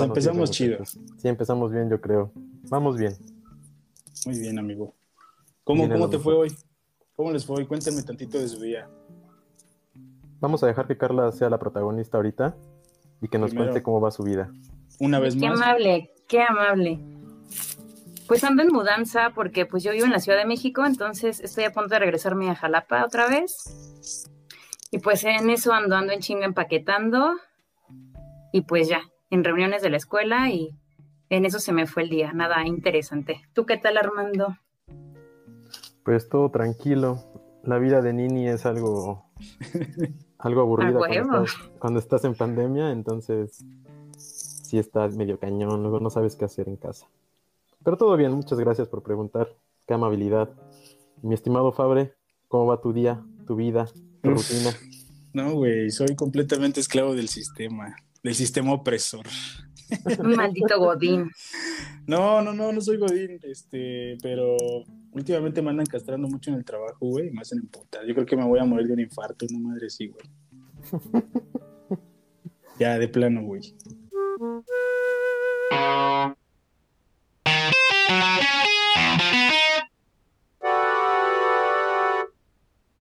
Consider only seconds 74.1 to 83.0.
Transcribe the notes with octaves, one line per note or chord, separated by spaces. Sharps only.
G4
A#3
B4
C#3
D#3
C5
G4
F#3
F#3
C#4
G#4
E2
F3
B3
D#4
F#4 G4 A4 B4 D5 F#5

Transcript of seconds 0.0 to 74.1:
no empezamos muchachos. Sí, empezamos bien, yo creo. Vamos bien. Muy bien, amigo. ¿Cómo, cómo te fue hoy? ¿Cómo les fue hoy? Cuéntame tantito de su día. Vamos a dejar que Carla sea la protagonista ahorita y que nos Primero. cuente cómo va su vida. Una vez Qué más. amable, qué amable. Pues ando en mudanza porque pues yo vivo en la Ciudad de México, entonces estoy a punto de regresarme a Jalapa otra vez. Y pues en eso ando, ando en chinga empaquetando. Y pues ya, en reuniones de la escuela y en eso se me fue el día, nada interesante. ¿Tú qué tal, Armando? Pues todo tranquilo. La vida de Nini es algo, algo aburrida cuando estás, cuando estás en pandemia, entonces sí estás medio cañón, luego no sabes qué hacer en casa. Pero todo bien, muchas gracias por preguntar. Qué amabilidad. Mi estimado Fabre, ¿cómo va tu día, tu vida, tu Uf. rutina? No, güey, soy completamente esclavo del sistema, del sistema opresor. Maldito Godín. No, no, no, no soy Godín, este, pero últimamente me andan castrando mucho en el trabajo, güey, y me hacen emputar. Yo creo que me voy a morir de un infarto, no madre, sí, güey. ya, de plano, güey.